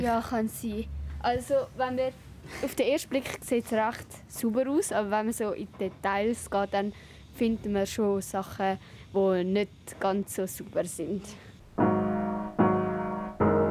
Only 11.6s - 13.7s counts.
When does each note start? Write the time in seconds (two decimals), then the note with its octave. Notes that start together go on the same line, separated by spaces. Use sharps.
11.78 G#1 G#2 F#3
12.59 G#1 G#2 F#3
13.40 F#1 F#2 D#3 G#3 D#4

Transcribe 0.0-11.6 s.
ja, kann sein. Also wenn wir auf den ersten Blick sieht es recht sauber aus, aber wenn man so in die Details geht, dann findet man schon Sachen, die nicht ganz so sauber sind.